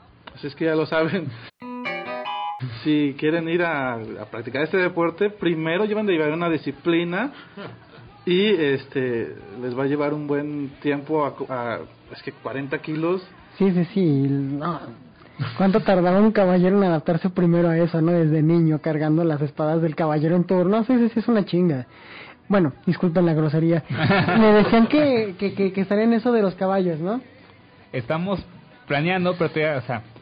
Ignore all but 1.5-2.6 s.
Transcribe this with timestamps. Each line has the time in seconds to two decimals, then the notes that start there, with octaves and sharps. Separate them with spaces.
1.62 B3
1.85 F3 G4 C#5 D5
2.06 B3 G4 D#5
2.25 G#5 B5 C6 D6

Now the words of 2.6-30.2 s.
si quieren ir a, practicar este deporte, primero llevan de llevar una disciplina y este les va a llevar un buen tiempo a, es que 40 kilos. Sí, sí, sí. No. ¿Cuánto tardaba un caballero en adaptarse primero a eso, no? Desde niño, cargando las espadas del caballero en turno. Sí, sí, sí, es una chinga. Bueno, disculpen la grosería. Me decían que, que, que, que estaría en eso de los caballos, ¿no? Estamos planeando, pero te, o sea,